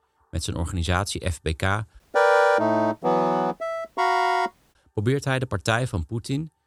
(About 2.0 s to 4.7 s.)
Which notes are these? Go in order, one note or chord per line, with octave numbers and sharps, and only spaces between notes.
A#4 B4 D5 G5
A2 A3 D#4
E3 F#3 B3
E5
F#4 F5 A#5 B5 C#6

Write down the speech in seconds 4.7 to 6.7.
probeert hij de partij van Poetin,